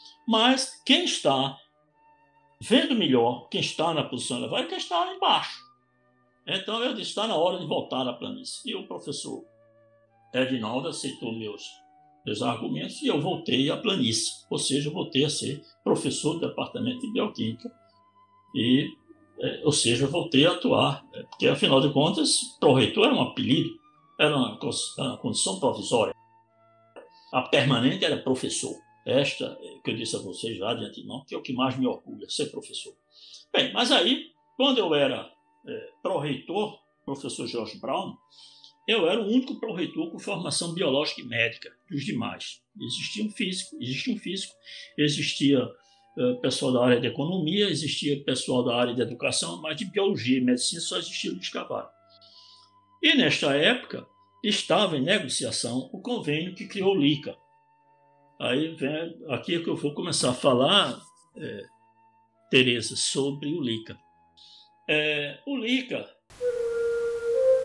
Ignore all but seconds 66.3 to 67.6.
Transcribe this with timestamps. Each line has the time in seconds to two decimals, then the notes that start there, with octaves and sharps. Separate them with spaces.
66.40 B4
66.49 A#4
67.12 A#4
67.33 C5